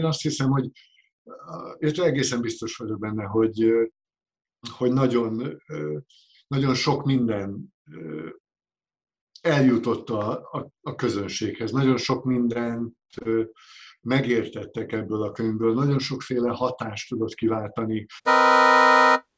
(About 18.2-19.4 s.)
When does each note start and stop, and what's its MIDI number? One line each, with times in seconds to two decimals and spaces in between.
18.27 19.15 60
18.27 19.15 70
18.27 19.15 71
18.27 19.15 75